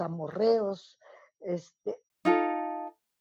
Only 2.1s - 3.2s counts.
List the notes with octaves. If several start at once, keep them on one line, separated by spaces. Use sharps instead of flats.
D#4 F4 A4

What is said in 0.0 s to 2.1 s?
amorreos, este,